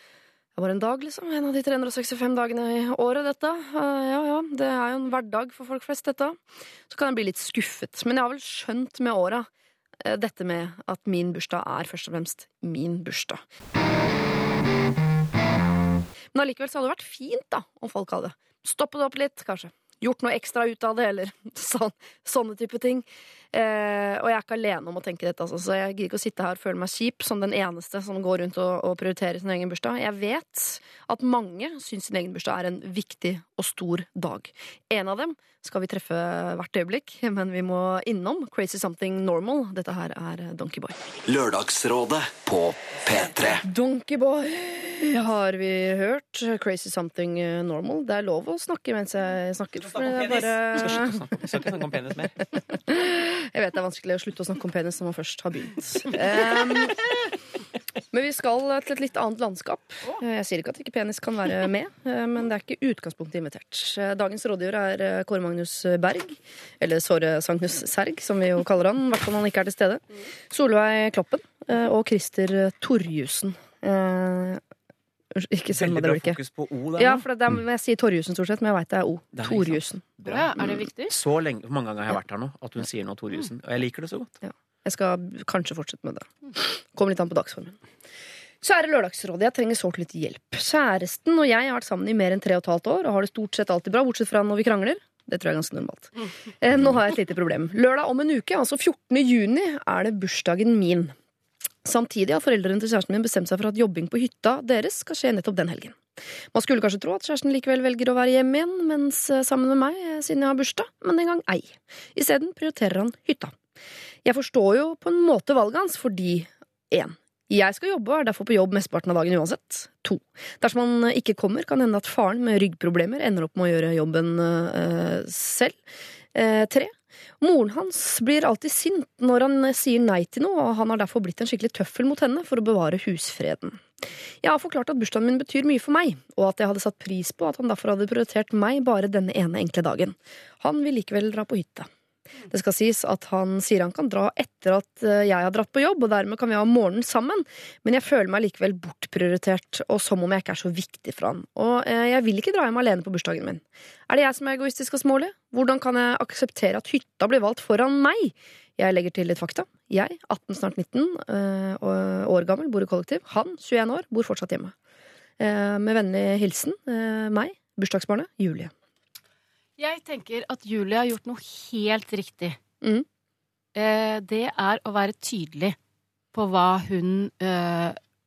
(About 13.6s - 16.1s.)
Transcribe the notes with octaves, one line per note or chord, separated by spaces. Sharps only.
A#2 D#3 E3 G3 A#3 D#4
D3 F#3 G#3 A4
C#3 A#3 G4
D#3
A2 E3 A#3 E5
F2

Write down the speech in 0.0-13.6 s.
det var en dag, liksom. En av de 365 dagene i året, dette. Ja, ja, det er jo en hverdag for folk flest, dette. Så kan jeg bli litt skuffet. Men jeg har vel skjønt med åra dette med at min bursdag er først og fremst min bursdag.